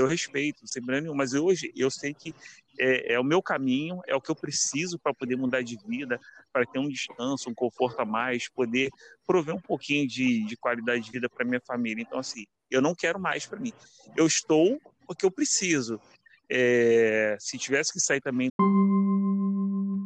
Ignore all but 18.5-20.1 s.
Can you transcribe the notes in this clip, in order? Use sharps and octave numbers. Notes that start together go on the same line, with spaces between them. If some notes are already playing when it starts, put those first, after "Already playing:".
G3 C6